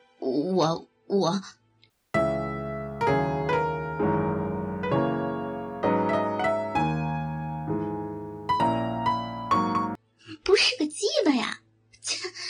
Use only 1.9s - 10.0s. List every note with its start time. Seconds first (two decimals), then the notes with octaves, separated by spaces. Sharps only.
2.14 C#2 C#3 E3 E5
3.01 A#4
3.07 D#2 C#3 F#3 C#4 E4 G#4
3.49 B4
3.53 A#4
3.99 G#1 F#2 E3 G#3 D#4
4.83 B4
4.91 C#3 E3 A#3 C#5
5.83 G#2 F#3 C#4 G#4 B4 D#5
6.09 E5
6.13 D#5
6.39 F#5
6.44 E5
6.75 D#2 D#3 A#3 G#5
7.67 G#2 E3 G#3
8.49 B5
8.59 A#1 A#2 A#3 C#4 E4 A#5
9.06 B5
9.51 G#2 F#3 A#3 C#6
9.75 C#6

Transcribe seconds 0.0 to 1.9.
我我